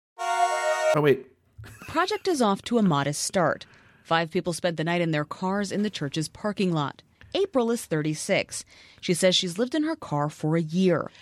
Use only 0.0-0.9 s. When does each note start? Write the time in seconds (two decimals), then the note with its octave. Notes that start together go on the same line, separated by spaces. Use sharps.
0.19 F#4 A#4 F5
0.51 D#5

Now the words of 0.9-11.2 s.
Oh wait, Project is off to a modest start. Five people spent the night in their cars in the church's parking lot. April is 36. She says she's lived in her car for a year.